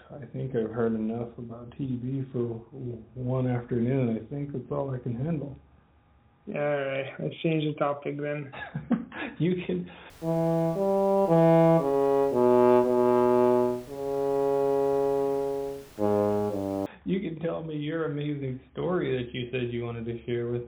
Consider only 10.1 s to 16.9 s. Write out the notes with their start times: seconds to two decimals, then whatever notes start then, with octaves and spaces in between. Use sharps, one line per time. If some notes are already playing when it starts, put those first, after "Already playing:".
10.23 E3
10.76 G3
11.28 E3
11.80 C#3
12.32 B2
12.85 B2
13.89 C#3
15.99 G#2
16.51 G2